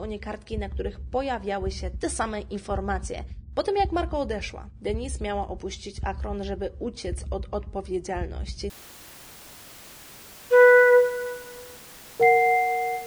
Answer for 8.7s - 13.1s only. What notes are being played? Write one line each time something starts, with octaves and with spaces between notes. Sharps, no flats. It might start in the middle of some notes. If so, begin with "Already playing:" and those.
B4
A#4 F#5 C7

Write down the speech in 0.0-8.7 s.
oni kartki, na których pojawiały się te same informacje. Po tym jak Marko odeszła, Denise miała opuścić Akron, żeby uciec od odpowiedzialności.